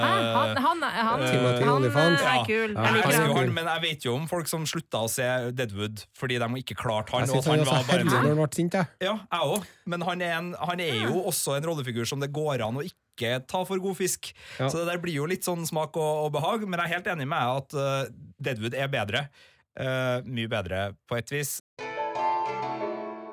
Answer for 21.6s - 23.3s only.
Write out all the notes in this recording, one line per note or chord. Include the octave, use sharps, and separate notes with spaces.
E4 A4 B4
D5 A5
F4 G4 D#5 A5
G3 D4 A4
A3 E4 F#4
F4 G#4 D#5